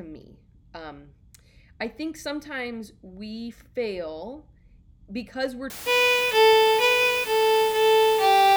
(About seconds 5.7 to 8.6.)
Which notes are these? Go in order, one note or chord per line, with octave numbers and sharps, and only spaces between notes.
B4
A4
B4
A4
A4
G4